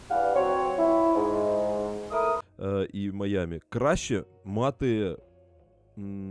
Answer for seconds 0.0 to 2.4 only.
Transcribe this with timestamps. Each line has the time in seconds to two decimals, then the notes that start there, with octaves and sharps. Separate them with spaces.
0.10 E2 G2 E3 G3 F5 F#5
0.35 F#3 C4 C#5
0.78 E4
1.16 G#2
2.11 A3 E4 A#4 D#6